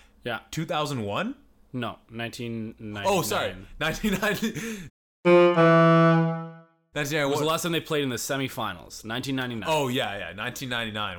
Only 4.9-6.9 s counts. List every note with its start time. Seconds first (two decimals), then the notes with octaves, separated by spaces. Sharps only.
5.26 F3
5.57 E3